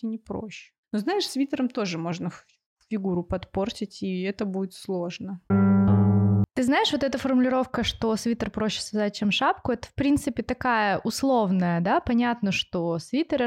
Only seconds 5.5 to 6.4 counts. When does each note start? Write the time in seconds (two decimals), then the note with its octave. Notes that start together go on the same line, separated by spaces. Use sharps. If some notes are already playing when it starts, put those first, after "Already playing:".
Already playing: G#2 G3
5.88 G#2